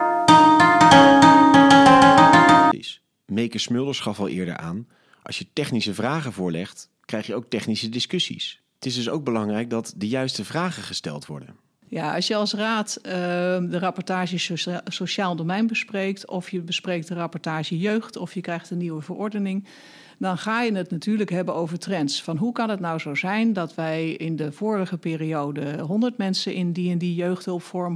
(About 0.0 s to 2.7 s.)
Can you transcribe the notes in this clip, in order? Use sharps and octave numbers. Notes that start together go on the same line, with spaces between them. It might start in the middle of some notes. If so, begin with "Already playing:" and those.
Already playing: D#4 F4
D#4
F4
D#4
C#4
D#4
C#4
C#4
C4
C#4
D#4
F4
D#4